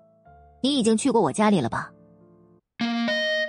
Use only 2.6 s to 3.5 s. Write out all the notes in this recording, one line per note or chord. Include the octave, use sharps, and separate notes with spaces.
A#3
D#5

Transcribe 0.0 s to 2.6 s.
你已经去过我家里了吧？